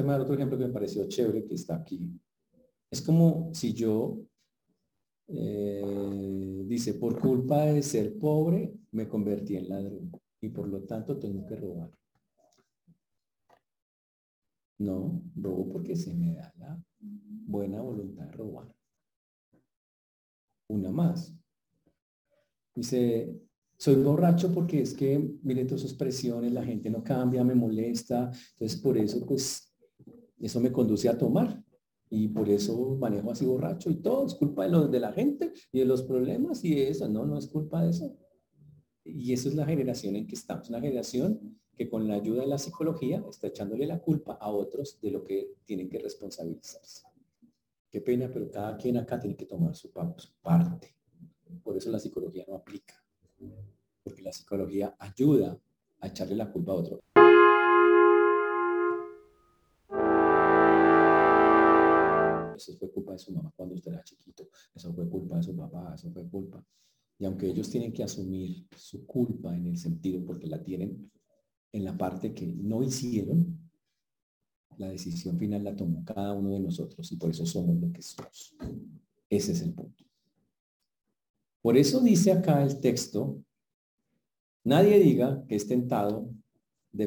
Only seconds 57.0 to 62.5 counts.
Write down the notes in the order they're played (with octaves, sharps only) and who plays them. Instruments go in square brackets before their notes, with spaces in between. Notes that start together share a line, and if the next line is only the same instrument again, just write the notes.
[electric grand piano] F4 G#4
[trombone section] A1 E2 E3 A3 G4